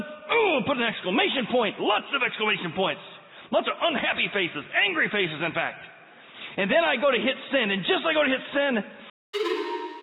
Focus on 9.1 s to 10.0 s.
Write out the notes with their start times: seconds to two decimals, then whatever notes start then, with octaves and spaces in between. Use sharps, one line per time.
9.33 G#4
9.38 A4
9.43 F4
9.49 F#4
9.54 D#4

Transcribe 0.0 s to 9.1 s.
Ooh, put an exclamation point. Lots of exclamation points. Lots of unhappy faces, angry faces, in fact. And then I go to hit send, and just as I go to hit send,